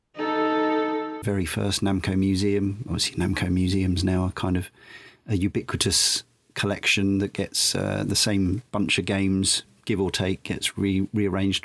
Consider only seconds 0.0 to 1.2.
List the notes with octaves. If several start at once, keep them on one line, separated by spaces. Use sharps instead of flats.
D#4 A4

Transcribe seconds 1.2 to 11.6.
very first Namco Museum. Obviously, Namco Museums now are kind of a ubiquitous collection that gets uh, the same bunch of games, give or take, gets re- rearranged